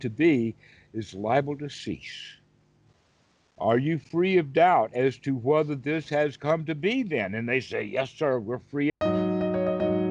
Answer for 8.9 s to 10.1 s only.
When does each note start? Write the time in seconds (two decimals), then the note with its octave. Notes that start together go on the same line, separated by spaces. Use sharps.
9.01 G#2 F#3 D#5
9.41 D#5
9.54 C#5
9.66 D#5
9.80 G#2 F#3 D#5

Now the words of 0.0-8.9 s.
to be is liable to cease. Are you free of doubt as to whether this has come to be then? And they say, Yes, sir, we're free